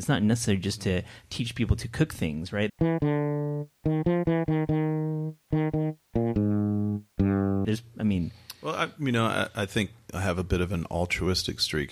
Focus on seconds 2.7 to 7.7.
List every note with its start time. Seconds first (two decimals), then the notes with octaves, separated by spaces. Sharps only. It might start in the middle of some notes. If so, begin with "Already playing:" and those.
2.81 E3
3.02 D3
3.86 D#3
4.06 F3
4.27 E3
4.48 D#3
4.69 D#3
5.52 D#3
5.74 D#3
6.15 A#2
6.36 G#2
7.19 G2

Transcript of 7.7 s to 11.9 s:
There's. I mean, Well, I, you know, I, I think I have a bit of an altruistic streak,